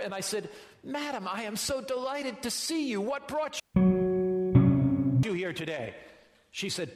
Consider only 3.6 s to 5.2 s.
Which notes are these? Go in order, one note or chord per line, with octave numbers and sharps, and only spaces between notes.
F#3
C3 F#3 C#4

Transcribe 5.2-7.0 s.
you here today? She said,